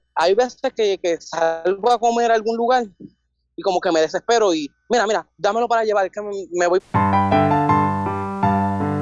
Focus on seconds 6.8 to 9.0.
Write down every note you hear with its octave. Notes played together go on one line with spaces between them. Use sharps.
G2 A5 C6
G5 B5
D3 E5 G5
F5 A5
G2 A5 C6
G3
G2 F5 A5
D3